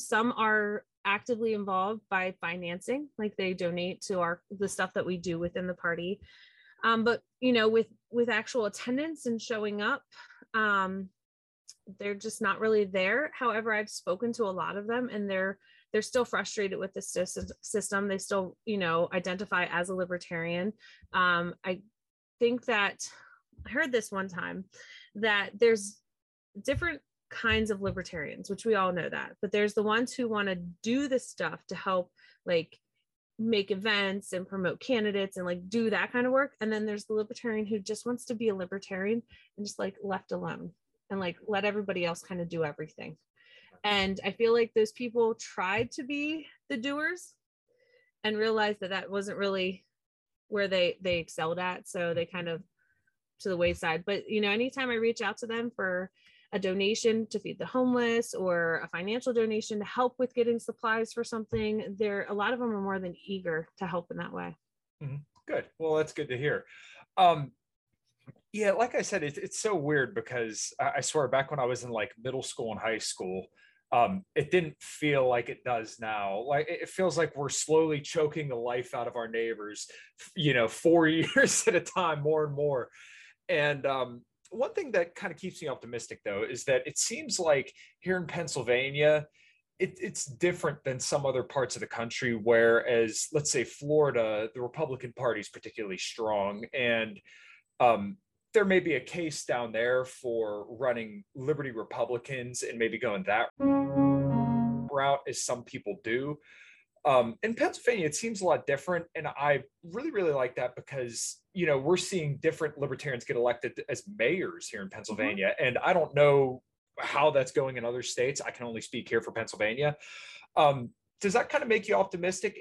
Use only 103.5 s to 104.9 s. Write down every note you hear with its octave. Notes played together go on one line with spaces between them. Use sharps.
F2 C#3 C#4
C#4
A#3